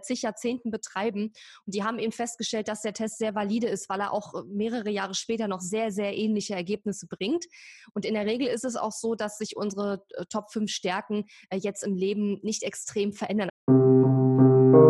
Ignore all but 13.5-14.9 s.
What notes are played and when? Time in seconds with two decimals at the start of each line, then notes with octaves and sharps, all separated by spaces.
13.68 C3
14.03 C3
14.38 C3
14.73 D#3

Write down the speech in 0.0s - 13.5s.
zig Jahrzehnten betreiben. Und die haben eben festgestellt, dass der Test sehr valide ist, weil er auch mehrere Jahre später noch sehr, sehr ähnliche Ergebnisse bringt. Und in der Regel ist es auch so, dass sich unsere äh, Top 5 Stärken äh, jetzt im Leben nicht extrem verändern.